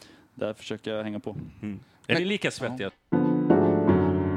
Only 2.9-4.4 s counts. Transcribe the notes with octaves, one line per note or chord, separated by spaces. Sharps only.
D3 F3 B3
G#2 F3 A3 D4 F#4
F#2 D3 F#3